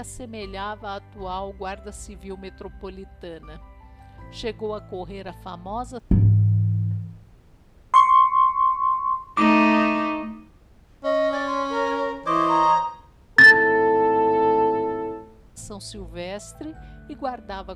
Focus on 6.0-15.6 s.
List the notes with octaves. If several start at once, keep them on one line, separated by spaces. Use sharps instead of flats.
G#2 E3
C6 C#6
A3 D#4 D6
C#4 D#5
D5 G#5
C6
A#4
E3 C5 C#5 D#5 D6
A#5
G#1 A2 A4 A6